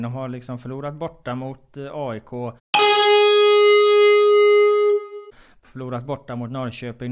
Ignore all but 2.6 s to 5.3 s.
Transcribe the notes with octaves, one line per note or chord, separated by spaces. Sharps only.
G#4 G#5